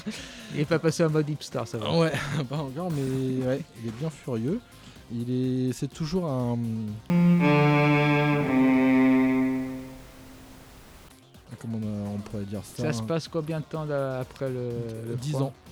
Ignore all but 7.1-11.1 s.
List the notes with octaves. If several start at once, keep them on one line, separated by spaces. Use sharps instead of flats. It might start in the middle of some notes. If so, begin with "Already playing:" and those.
Already playing: F3
D3
C3